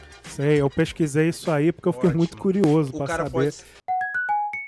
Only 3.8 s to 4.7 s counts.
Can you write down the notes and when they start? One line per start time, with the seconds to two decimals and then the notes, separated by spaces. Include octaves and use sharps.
3.88 F#5
4.01 G#6
4.14 F#6
4.29 G#5
4.53 C#7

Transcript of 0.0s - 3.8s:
Sei, eu pesquisei isso aí porque eu fiquei Ótimo. muito curioso para saber pode...